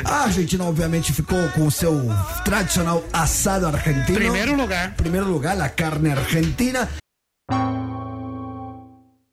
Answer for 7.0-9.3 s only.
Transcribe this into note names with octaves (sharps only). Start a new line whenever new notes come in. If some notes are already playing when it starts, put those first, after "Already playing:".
E2 A2 C4 G5 C#6